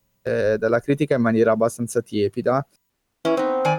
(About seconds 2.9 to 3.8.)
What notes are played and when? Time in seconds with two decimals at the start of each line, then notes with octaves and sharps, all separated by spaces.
3.25 E3 C#4 E4
3.37 B3 C4 D#4
3.65 D#3 D5 G#5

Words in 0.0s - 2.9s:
eh, dalla critica in maniera abbastanza tiepida.